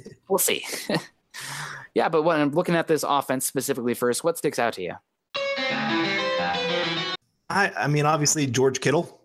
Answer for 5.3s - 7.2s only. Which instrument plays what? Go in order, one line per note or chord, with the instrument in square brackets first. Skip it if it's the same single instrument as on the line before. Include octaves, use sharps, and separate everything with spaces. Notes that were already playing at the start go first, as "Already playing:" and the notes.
[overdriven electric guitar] C#5
C4
D2
E3
G3
C5
F2
B4
F3
E3
F#4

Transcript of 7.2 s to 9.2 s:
I, I mean, obviously George Kittle.